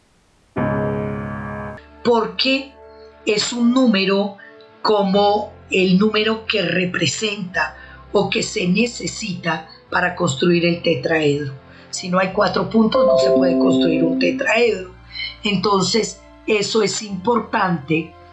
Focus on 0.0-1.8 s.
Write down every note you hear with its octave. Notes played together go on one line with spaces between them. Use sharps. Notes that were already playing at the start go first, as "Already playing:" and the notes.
C#2 G#2 B2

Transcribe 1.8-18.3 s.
porque es un número como el número que representa o que se necesita para construir el tetraedro. Si no hay cuatro puntos no se puede construir un tetraedro. Entonces eso es importante